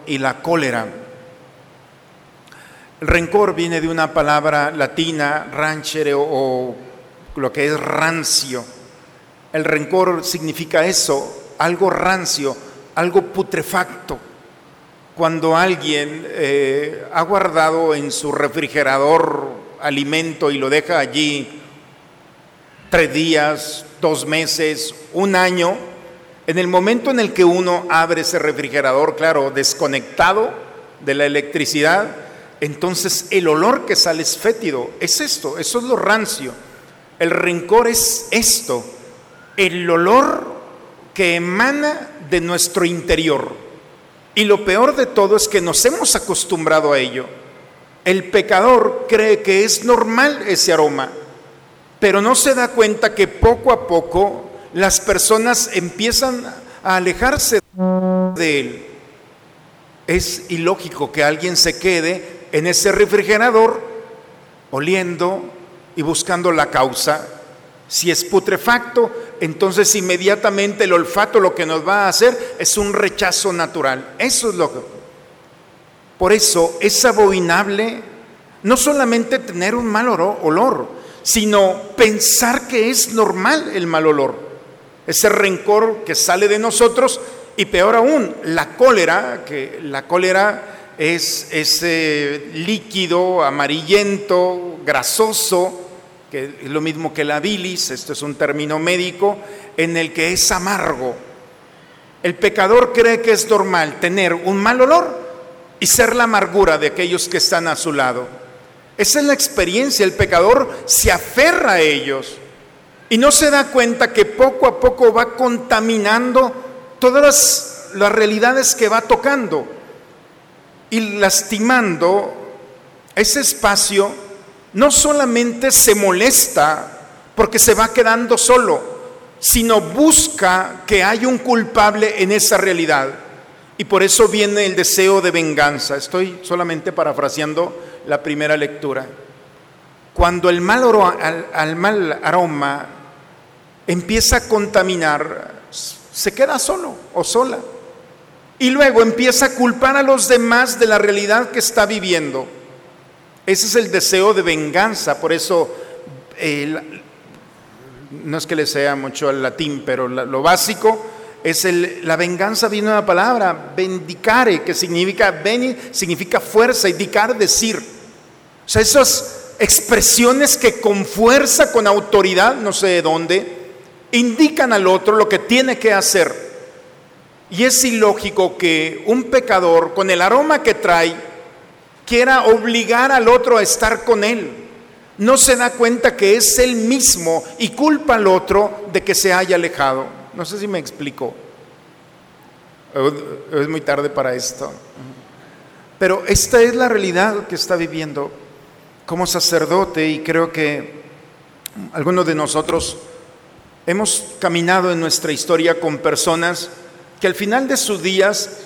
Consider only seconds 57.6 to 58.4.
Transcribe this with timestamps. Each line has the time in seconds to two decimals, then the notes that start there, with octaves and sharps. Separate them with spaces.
57.76 F#3
58.00 F#3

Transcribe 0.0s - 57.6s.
y la cólera. El rencor viene de una palabra latina, ranchere o, o lo que es rancio. El rencor significa eso, algo rancio, algo putrefacto cuando alguien eh, ha guardado en su refrigerador alimento y lo deja allí tres días, dos meses, un año, en el momento en el que uno abre ese refrigerador, claro, desconectado de la electricidad, entonces el olor que sale es fétido, es esto, eso es lo rancio. El rencor es esto, el olor que emana de nuestro interior. Y lo peor de todo es que nos hemos acostumbrado a ello. El pecador cree que es normal ese aroma, pero no se da cuenta que poco a poco las personas empiezan a alejarse